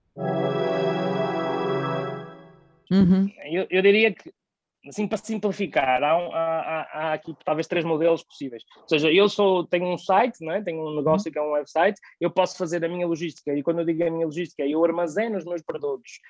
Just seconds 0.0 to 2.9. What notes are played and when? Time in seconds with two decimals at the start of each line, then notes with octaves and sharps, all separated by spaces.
0.16 C#3 E3 F#3 G4 E5 G#6